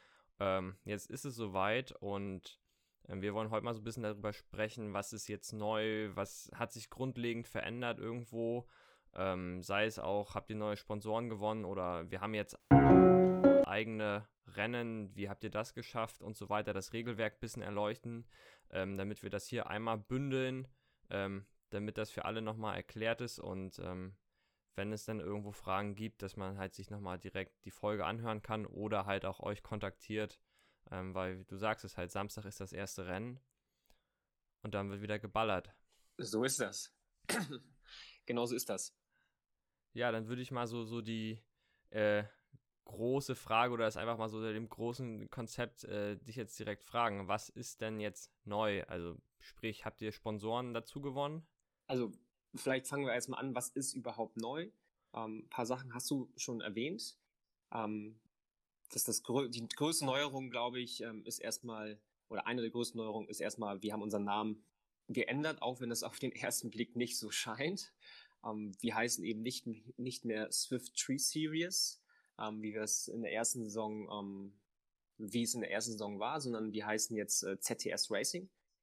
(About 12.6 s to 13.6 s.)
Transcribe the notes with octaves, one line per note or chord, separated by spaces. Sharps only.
C#2
F#3
C#4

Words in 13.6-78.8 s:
eigene Rennen, wie habt ihr das geschafft und so weiter, das Regelwerk ein bisschen erleuchten, ähm, damit wir das hier einmal bündeln, ähm, damit das für alle nochmal erklärt ist und ähm, wenn es dann irgendwo Fragen gibt, dass man halt sich nochmal direkt die Folge anhören kann oder halt auch euch kontaktiert, ähm, weil du sagst es halt, Samstag ist das erste Rennen und dann wird wieder geballert. So ist das. genau so ist das. Ja, dann würde ich mal so, so die äh, große Frage oder das einfach mal so dem großen Konzept äh, dich jetzt direkt fragen. Was ist denn jetzt neu? Also sprich, habt ihr Sponsoren dazu gewonnen? Also vielleicht fangen wir erstmal an, was ist überhaupt neu? Ähm, ein paar Sachen hast du schon erwähnt. Ähm, das, das, die größte Neuerung, glaube ich, ähm, ist erstmal oder eine der größten Neuerungen ist erstmal, wir haben unseren Namen geändert, auch wenn es auf den ersten Blick nicht so scheint. Ähm, wir heißen eben nicht, nicht mehr Swift Tree Series, ähm, wie wir es in der ersten Saison, ähm, wie es in der ersten Saison war, sondern wir heißen jetzt äh, ZTS Racing.